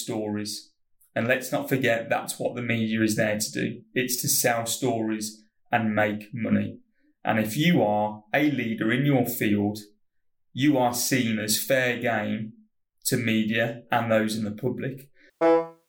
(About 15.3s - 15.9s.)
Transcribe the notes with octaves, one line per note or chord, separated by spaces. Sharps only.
E3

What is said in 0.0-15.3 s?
stories. And let's not forget that's what the media is there to do. It's to sell stories and make money. And if you are a leader in your field, you are seen as fair game to media and those in the public.